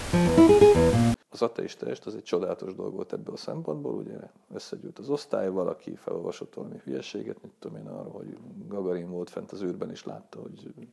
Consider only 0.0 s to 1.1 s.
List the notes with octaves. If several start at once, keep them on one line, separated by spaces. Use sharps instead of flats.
F3
E2
E4
G#4
G#4
E2
A#2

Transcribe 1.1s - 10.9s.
az ateista est az egy csodálatos dolog volt ebből a szempontból, ugye összegyűlt az osztály, valaki felolvasott valami hülyeséget, mit tudom én arról, hogy Gagarin volt fent az űrben, és látta, hogy